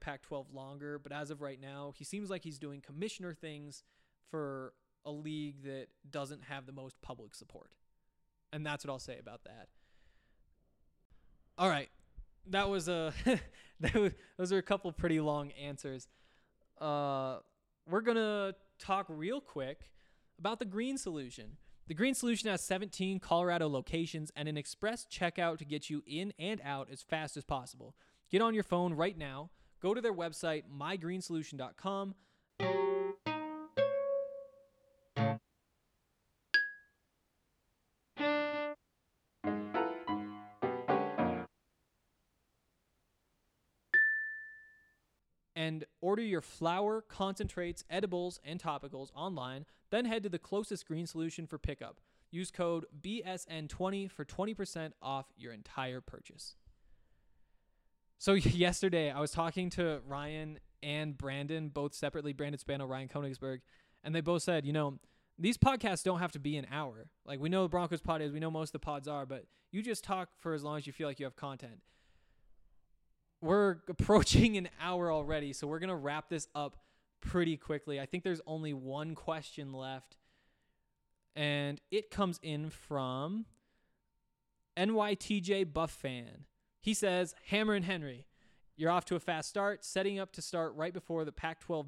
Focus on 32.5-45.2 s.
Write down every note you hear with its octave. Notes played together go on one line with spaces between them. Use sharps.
F#3 G4
D#4
C5 C#5
A2 C#3
G#6
D4
G#2 G#3
E4 F4 A4 B4 F#5 A#5
G#2 B5
B2 B3 G4
D3 G#3 C#4 G4 B4 C#5
F2 A#2 D3 C#4 D#4
A6